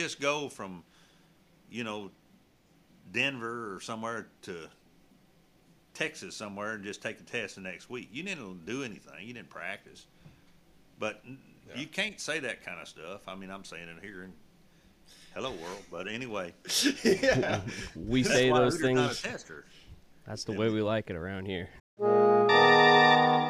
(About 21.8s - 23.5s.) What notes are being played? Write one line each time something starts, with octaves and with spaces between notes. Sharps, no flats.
A#2 G#3 G#4
D#3 B3 A5 A#5 D6